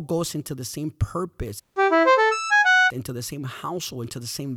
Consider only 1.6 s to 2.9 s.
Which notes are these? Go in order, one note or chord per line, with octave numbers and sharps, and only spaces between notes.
G4
E4
C5
A4
E6
G#5
F#5